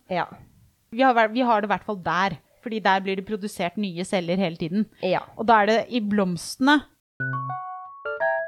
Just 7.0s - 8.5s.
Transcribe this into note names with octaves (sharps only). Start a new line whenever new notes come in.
C3 F#6
C#6
F#5
A4 D5 F6
E5 G5 A#5 G#6